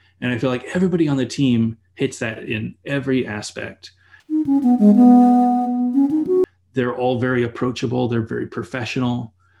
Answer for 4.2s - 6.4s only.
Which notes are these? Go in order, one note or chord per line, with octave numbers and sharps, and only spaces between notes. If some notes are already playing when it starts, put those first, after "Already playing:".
D#4
C#4
B3
G#3
B3
C#4
D#4
F#4